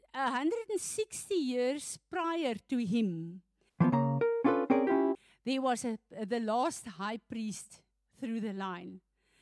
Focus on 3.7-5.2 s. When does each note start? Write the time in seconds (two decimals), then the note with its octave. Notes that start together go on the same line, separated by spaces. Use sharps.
3.80 E3 F3 A#3 B3
3.92 C#3 A#3 A#5
4.21 A#4
4.44 C#4 D4 F4 F#4 A4 B4
4.70 C4 C#4 G#4 A#4 D5
4.87 C#4 E4 F4 G4